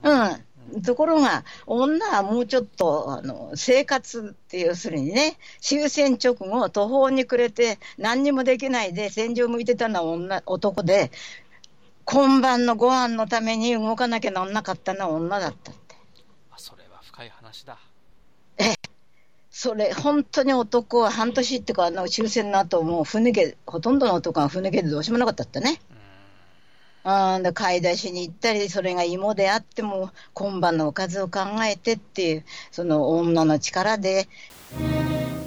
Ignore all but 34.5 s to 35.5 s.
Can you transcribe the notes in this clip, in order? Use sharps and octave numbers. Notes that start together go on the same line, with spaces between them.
D#2 C3 E3 D#4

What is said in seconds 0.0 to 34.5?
うん。ところが、女はもうちょっと、あの、生活って要するにね、終戦直後、途方に暮れて、何にもできないで、戦場向いてたのは女、男で、今晩のご飯のために動かなきゃなんなかったのは女だったって。あそれは深い話だ。それ、本当に男は半年っていうか、あの終戦の後、もう船け、ほとんどの男は船けでどうしようもなかったってね。ん、で買い出しに行ったり、それが芋であっても、今晩のおかずを考えてっていう、その女の力で